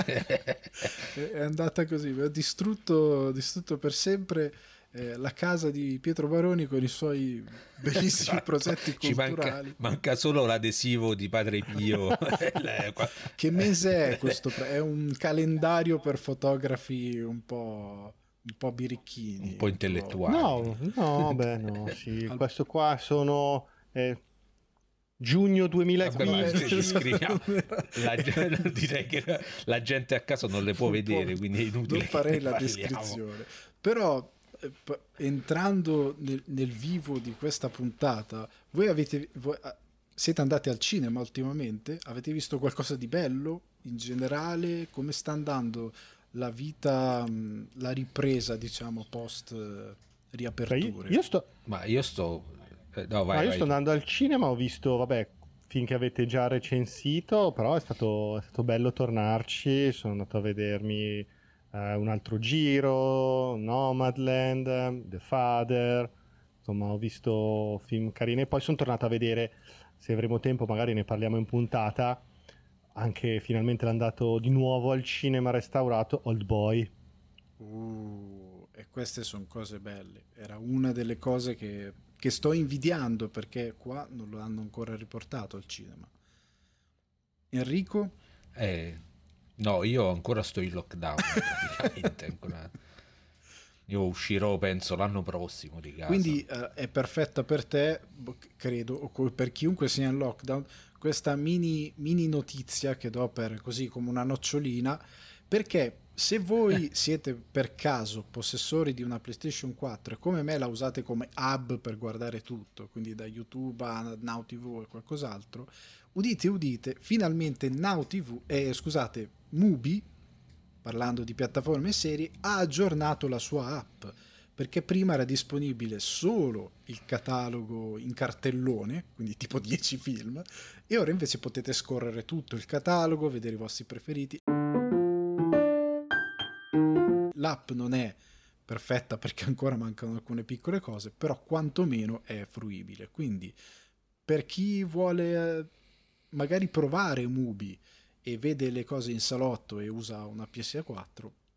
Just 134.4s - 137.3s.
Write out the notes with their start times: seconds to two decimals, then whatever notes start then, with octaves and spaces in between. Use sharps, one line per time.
134.48 D3
134.74 B3
134.91 F3
135.38 E3
135.52 D4
136.11 G6
136.39 G7
136.73 D#3
136.96 F4
137.08 F3